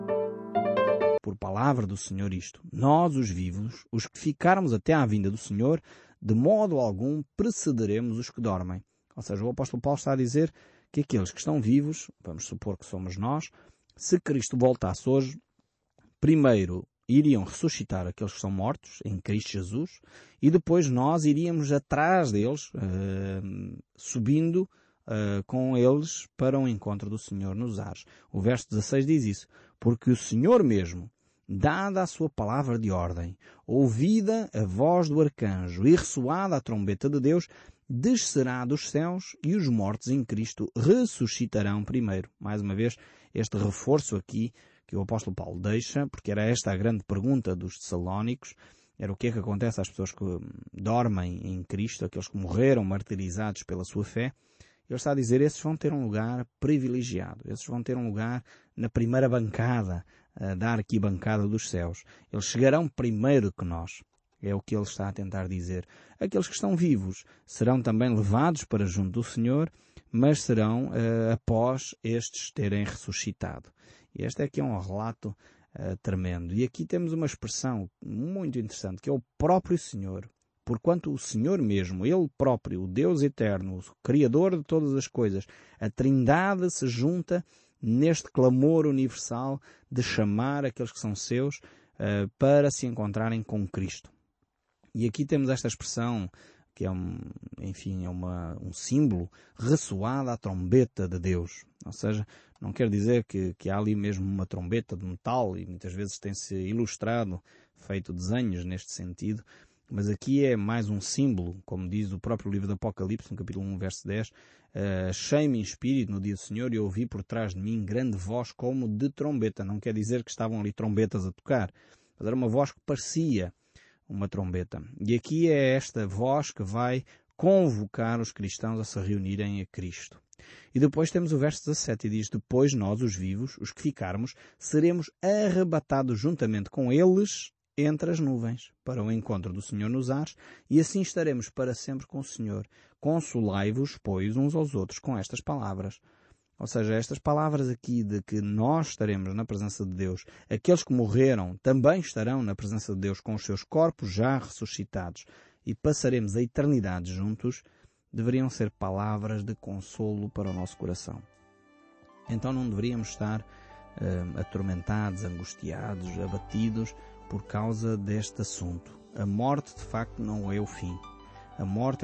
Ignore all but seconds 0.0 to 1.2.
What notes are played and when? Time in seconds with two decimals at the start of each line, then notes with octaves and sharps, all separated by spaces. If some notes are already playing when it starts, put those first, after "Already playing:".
Already playing: A2 G3
0.08 A4 D5
0.55 A2 G3 F5
0.65 D5
0.77 C5
0.87 A4 D5
1.01 A4 D5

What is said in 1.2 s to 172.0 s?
por palavra do Senhor isto, nós os vivos, os que ficarmos até à vinda do Senhor, de modo algum precederemos os que dormem. Ou seja, o apóstolo Paulo está a dizer que aqueles que estão vivos, vamos supor que somos nós, se Cristo voltasse hoje, primeiro iriam ressuscitar aqueles que são mortos em Cristo Jesus e depois nós iríamos atrás deles, uh, subindo uh, com eles para o encontro do Senhor nos ares. O verso 16 diz isso. Porque o Senhor mesmo, dada a sua palavra de ordem, ouvida a voz do arcanjo e ressoada a trombeta de Deus, descerá dos céus e os mortos em Cristo ressuscitarão primeiro. Mais uma vez, este reforço aqui que o apóstolo Paulo deixa, porque era esta a grande pergunta dos Tessalónicos, era o que é que acontece às pessoas que dormem em Cristo, aqueles que morreram martirizados pela sua fé. Ele está a dizer, esses vão ter um lugar privilegiado, esses vão ter um lugar na primeira bancada, da arquibancada dos céus. Eles chegarão primeiro que nós. É o que ele está a tentar dizer. Aqueles que estão vivos serão também levados para junto do Senhor, mas serão uh, após estes terem ressuscitado. E este aqui é um relato uh, tremendo. E aqui temos uma expressão muito interessante, que é o próprio Senhor. Porquanto o Senhor mesmo, Ele próprio, o Deus eterno, o Criador de todas as coisas, a Trindade se junta neste clamor universal de chamar aqueles que são seus uh, para se encontrarem com Cristo. E aqui temos esta expressão que é um, enfim, é uma, um símbolo ressoada à trombeta de Deus. Ou seja, não quer dizer que, que há ali mesmo uma trombeta de metal e muitas vezes tem-se ilustrado, feito desenhos neste sentido, mas aqui é mais um símbolo, como diz o próprio livro do Apocalipse, no capítulo 1, verso 10, uh, achei-me em espírito no dia do Senhor e ouvi por trás de mim grande voz como de trombeta. Não quer dizer que estavam ali trombetas a tocar, mas era uma voz que parecia uma trombeta. E aqui é esta voz que vai convocar os cristãos a se reunirem a Cristo. E depois temos o verso 17 e diz, depois nós, os vivos, os que ficarmos, seremos arrebatados juntamente com eles entre as nuvens, para o encontro do Senhor nos ares, e assim estaremos para sempre com o Senhor. Consolai-vos, pois, uns aos outros com estas palavras. Ou seja, estas palavras aqui de que nós estaremos na presença de Deus, aqueles que morreram também estarão na presença de Deus com os seus corpos já ressuscitados e passaremos a eternidade juntos, deveriam ser palavras de consolo para o nosso coração. Então não deveríamos estar uh, atormentados, angustiados, abatidos por causa deste assunto. A morte de facto não é o fim. A morte